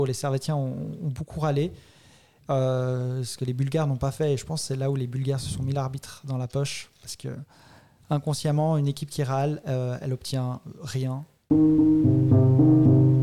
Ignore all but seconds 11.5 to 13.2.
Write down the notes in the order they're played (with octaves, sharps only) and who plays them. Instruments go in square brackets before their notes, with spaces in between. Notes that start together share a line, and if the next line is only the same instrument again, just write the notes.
[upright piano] D#3
D#3
C3
C3
D#3
C3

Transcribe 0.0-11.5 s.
Les Servétiens ont, ont beaucoup râlé. Euh, ce que les Bulgares n'ont pas fait. Et je pense que c'est là où les Bulgares se sont mis l'arbitre dans la poche. Parce que inconsciemment, une équipe qui râle, euh, elle obtient rien,